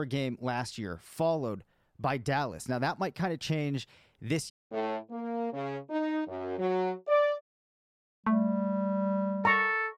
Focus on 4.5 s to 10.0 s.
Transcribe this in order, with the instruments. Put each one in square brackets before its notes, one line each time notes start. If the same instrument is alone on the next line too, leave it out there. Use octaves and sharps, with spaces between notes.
[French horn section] A2
A#3
C#3
D#4
F#2
F#3
D5
[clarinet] G3 [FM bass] A3
[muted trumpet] A4 [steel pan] A#5 C#6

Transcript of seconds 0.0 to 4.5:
game last year, followed by Dallas. Now, that might kind of change this